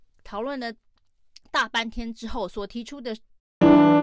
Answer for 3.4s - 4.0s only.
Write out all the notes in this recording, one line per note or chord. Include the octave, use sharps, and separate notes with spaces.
E3 D4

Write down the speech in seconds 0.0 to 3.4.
讨论了大半天之后所提出的